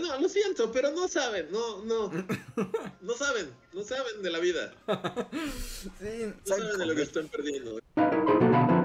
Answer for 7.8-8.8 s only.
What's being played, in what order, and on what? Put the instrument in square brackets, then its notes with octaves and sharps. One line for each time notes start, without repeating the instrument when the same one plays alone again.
[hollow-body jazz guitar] D#4 B4 D#5 F5 B5
E4 A#4 E5
D#4 E4 G#4 C5 B5 C6
B2 F#3 A#3 F#4 A4
B2 D3 B3 F5 A5 B5
D3 F3 C4 E4 B4